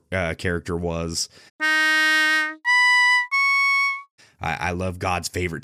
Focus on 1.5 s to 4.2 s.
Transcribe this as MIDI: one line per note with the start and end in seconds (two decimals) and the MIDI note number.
1.62 2.51 63
2.66 3.20 83
3.33 3.98 85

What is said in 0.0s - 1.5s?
uh, character was.